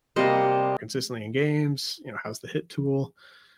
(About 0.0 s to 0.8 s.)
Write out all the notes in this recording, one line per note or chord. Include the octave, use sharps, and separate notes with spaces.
C3 G3 A#3 C5 D#5